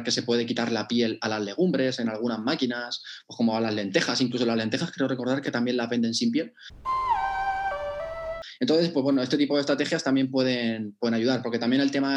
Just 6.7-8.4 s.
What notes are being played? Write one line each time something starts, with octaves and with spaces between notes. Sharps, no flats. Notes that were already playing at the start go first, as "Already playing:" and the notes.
C6
G5
D5
E5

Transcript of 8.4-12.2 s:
Entonces, pues bueno, este tipo de estrategias también pueden, pueden ayudar porque también el tema